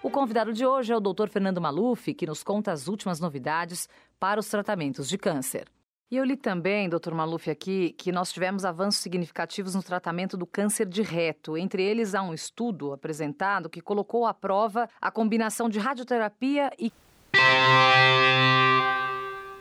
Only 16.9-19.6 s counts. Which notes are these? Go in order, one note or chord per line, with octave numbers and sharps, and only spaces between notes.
G4 C5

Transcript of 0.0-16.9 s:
O convidado de hoje é o Dr. Fernando Maluf, que nos conta as últimas novidades para os tratamentos de câncer. E eu li também, doutor Maluf, aqui, que nós tivemos avanços significativos no tratamento do câncer de reto. Entre eles, há um estudo apresentado que colocou à prova a combinação de radioterapia e